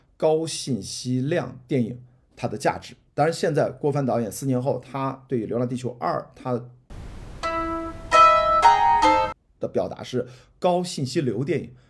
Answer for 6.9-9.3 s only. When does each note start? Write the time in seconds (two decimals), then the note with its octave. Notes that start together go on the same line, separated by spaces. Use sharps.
7.43 E4
8.11 E4 D#5 E5 G#5
8.63 G#4 F#5 G5 A#5
9.02 D#4 A4 C5